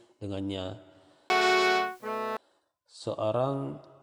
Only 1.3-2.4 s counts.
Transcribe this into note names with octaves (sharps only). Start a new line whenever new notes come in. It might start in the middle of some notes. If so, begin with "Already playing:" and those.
Already playing: C#3 F#3 A3 F#4
B2 A3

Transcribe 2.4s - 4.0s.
Seorang